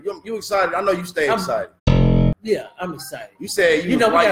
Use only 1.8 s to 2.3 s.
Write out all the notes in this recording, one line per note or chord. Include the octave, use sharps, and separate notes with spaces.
F1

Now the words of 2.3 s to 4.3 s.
Yeah, I'm excited. You said you, You know, we right.